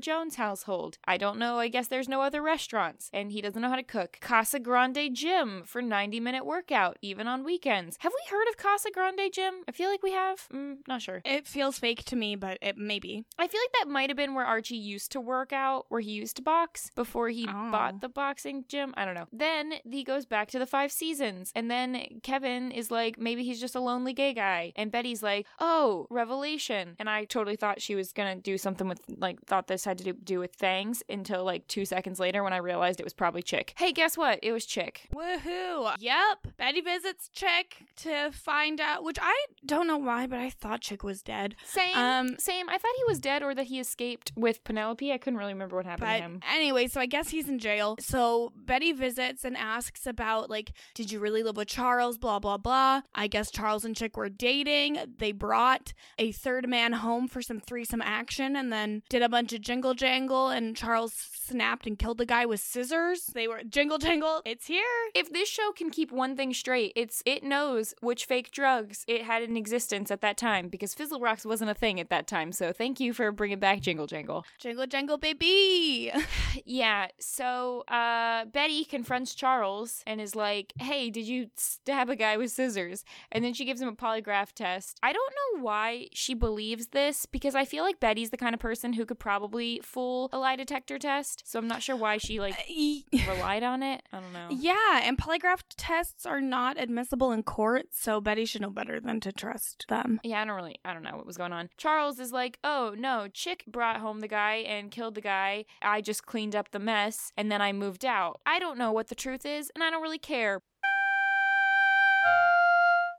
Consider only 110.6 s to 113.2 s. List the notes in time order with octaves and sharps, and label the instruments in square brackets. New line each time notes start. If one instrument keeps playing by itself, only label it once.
[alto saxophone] G5
[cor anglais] F5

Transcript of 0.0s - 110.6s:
Jones household. I don't know. I guess there's no other restaurants and he doesn't know how to cook. Casa Grande Gym for 90 minute workout, even on weekends. Have we heard of Casa Grande Gym? I feel like we have. Mm, not sure. It feels fake to me, but it maybe. I feel like that might have been where Archie used to work out, where he used to box before he Oh. bought the boxing gym. I don't know. Then he goes back to the Five Seasons, and then Kevin is like, maybe he's just a lonely gay guy, and Betty's like, oh, revelation. And I totally thought she was gonna do something with like thought this had to do, do with Fangs until like two seconds later when I realized it was probably Chick. Hey, guess what? It was Chick. Woohoo! Yep. Betty visits Chick to find out, which I don't know why, but I thought Chick was dead. Same. Um, same. I thought he was dead or that he escaped with Penelope. I couldn't really remember what happened to him. anyway, so I guess he's in jail. So Betty visits and asks about, like, did you really live with Charles? Blah, blah, blah. I guess Charles and Chick were dating. They brought a third man home for some threesome action and then did a bunch of jingle jangle, and Charles snapped and killed the guy with scissors. They were jingle jangle. It's here. If this show can keep one thing straight, it's it knows which fake drugs it had in existence at that time because Fizzle Rocks wasn't a thing at that time. So thank you for bringing back Jingle Jangle. Jingle jangle, baby. Yeah. So uh, Betty confronts Charles and is like, "Hey, did you stab a guy with scissors?" And then she gives him a polygraph test. I don't know why she believes this because I feel like Betty's the kind of person who could probably fool a lie detector test. So I'm not sure why she like relied on it. I don't know. Yeah, and polygraph tests are not admissible in court, so Betty should know better than to trust them. Yeah, I don't really, I don't know what was going on. Charles is like, oh no, Chick brought home the guy and killed the guy. I just cleaned up the mess and then I moved out. I don't know what the truth is and I don't really care.